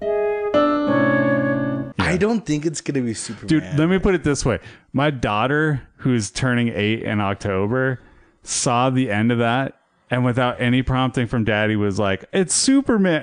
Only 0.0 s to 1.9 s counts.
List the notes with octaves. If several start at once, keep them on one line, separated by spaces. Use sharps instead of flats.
G#4 D#5 E5
B3 D4 E6
A2 C3 C#4 C#5